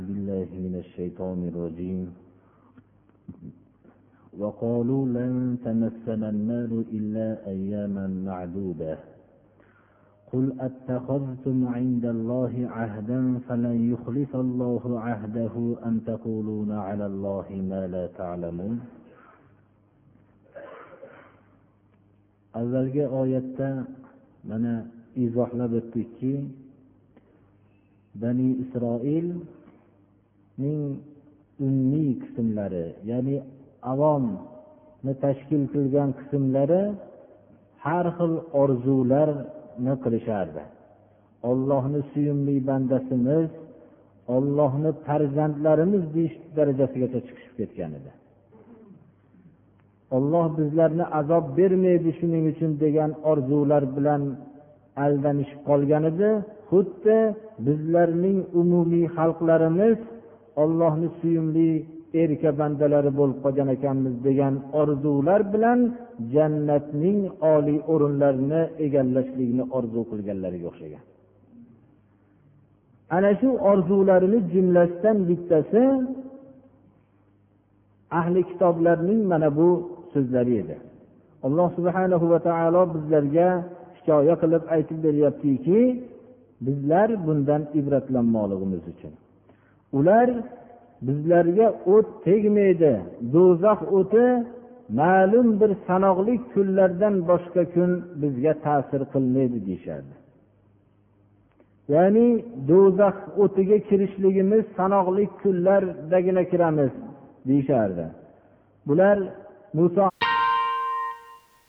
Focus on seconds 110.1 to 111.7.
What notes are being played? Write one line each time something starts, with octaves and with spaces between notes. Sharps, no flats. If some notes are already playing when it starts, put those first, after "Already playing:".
A#4 A#5 C6 F6 G6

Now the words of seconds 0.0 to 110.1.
بالله من الشيطان الرجيم وقالوا لن تمسنا النار إلا أياما معدودة قل أتخذتم عند الله عهدا فلن يخلف الله عهده أم تقولون على الله ما لا تعلمون avvalgi oyatda mana izohlab o'tdikki bani isroilning ummiy qismlari ya'ni avomni tashkil qilgan qismlari har xil duoni qilishardi. Ollohni suyumli bandasimiz ollohni farzandlarimiz deyish darajasigacha chiqishib ketgan edi. Olloh bizlarni azob bermaydi shuning uchun degan orzular bilan aldanishib qolgan edi. Xuddi bizlarning umumiy xalqlarimiz ollohni suyumli erka bandalari bo'lib qolgan ekanmiz degan orzular bilan jannatning oliy o'rinlarini egallashlikni orzu qilganlariga o'xshagan. Ana shu orzularini jumlasidan bittasi ahli kitoblarning mana bu so'zlari edi. Alloh subhanahu va taolo bizlarga hikoya qilib aytib beryaptiki bizlar bundan ibratlanmoqligimiz uchun. Ular bizlarga o't tegmaydi. Do'zax o'ti ma'lum bir sanoqli kunlardan boshqa kun bizga ta'sir qilmaydi deyishadi ya'ni do'zax o'tiga kirishligimiz sanoqli kunlardagina kiramiz deyishardi. Bular muso